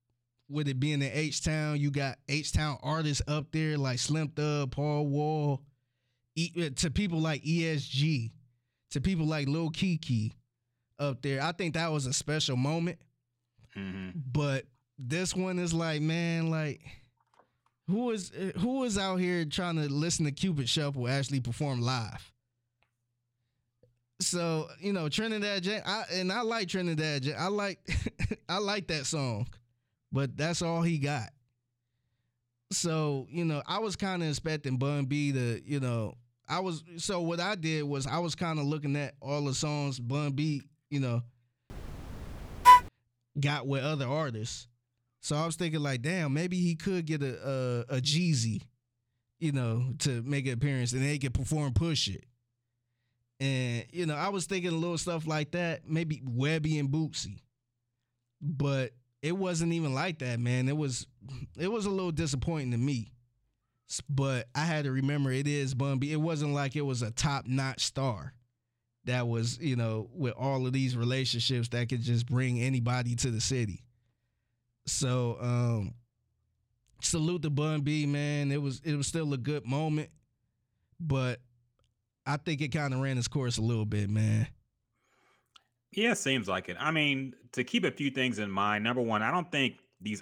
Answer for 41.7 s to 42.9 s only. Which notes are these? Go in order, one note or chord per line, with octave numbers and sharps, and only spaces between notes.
B5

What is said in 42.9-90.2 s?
got with other artists. So I was thinking like, damn, maybe he could get a a, a Jeezy, you know, to make an appearance and they could perform push it. And you know, I was thinking a little stuff like that, maybe Webbie and Boosie. But it wasn't even like that, man. It was it was a little disappointing to me but I had to remember it is Bun B. It wasn't like it was a top notch star that was, you know, with all of these relationships that could just bring anybody to the city. So, um, salute to Bun B, man. It was it was still a good moment, but I think it kind of ran its course a little bit, man. Yeah, seems like it. I mean, to keep a few things in mind, number one, I don't think these